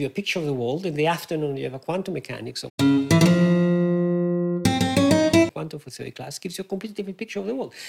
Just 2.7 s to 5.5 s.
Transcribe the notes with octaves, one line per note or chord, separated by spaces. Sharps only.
C#3
E3
E3
F3
C4
C4
C#4
D#4
E4